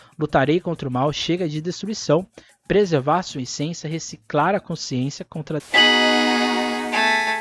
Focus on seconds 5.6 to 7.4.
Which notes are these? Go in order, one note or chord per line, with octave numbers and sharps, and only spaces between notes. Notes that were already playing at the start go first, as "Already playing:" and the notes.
B3 D#4 F#4 G#4 B6 F#7
A3 G#5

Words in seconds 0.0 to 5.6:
lutarei contra o mal, chega de destruição, preservar sua essência, reciclar a consciência contra a